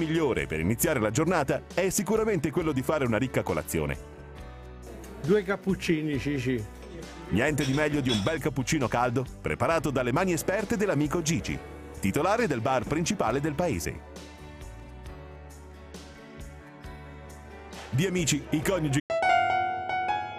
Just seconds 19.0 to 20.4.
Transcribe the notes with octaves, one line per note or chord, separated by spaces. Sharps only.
E5
F#5
F5
F#5
F#5
G#5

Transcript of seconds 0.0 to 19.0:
migliore per iniziare la giornata è sicuramente quello di fare una ricca colazione. Due cappuccini, Cici. Niente di meglio di un bel cappuccino caldo preparato dalle mani esperte dell'amico Gigi, titolare del bar principale del paese. Di amici, i coniugi